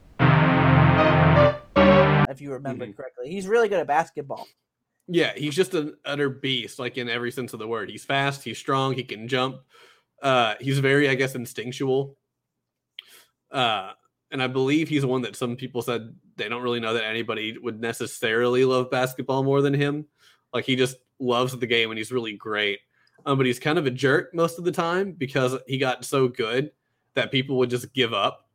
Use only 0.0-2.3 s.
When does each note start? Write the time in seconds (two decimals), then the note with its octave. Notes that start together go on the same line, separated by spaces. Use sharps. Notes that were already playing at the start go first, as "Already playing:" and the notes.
0.19 F2 C3 D#3
0.98 D#5
1.36 D5
1.76 D#2 D3 G3 C#5